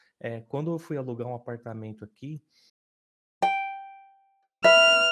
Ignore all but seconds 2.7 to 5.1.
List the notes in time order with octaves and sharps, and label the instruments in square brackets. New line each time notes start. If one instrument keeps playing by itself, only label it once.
[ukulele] G5
[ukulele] B4 E5 [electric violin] F6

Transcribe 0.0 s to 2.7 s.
é, quando eu fui alugar um apartamento aqui,